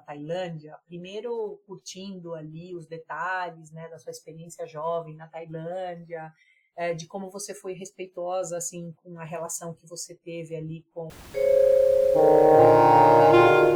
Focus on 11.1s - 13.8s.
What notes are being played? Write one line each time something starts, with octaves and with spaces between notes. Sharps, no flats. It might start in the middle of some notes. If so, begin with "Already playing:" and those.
G#4 C5 C#5
D3 D#3
A#2
C#5 F5 A#5
F4 F#4 G#4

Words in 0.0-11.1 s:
Tailândia, primeiro curtindo ali os detalhes, né, da sua experiência jovem na Tailândia, é, de como você foi respeitosa assim com a relação que você teve ali com